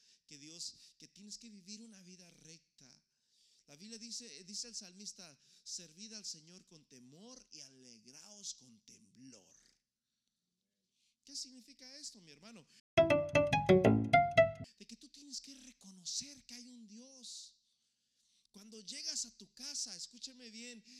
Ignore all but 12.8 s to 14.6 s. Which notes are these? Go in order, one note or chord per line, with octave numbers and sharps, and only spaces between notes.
E4
D4
D4
G#5
F#3
A1
F5
E5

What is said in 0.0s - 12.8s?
que Dios, que tienes que vivir una vida recta. La Biblia dice, dice el salmista, servid al Señor con temor y alegraos con temblor. ¿Qué significa esto, mi hermano?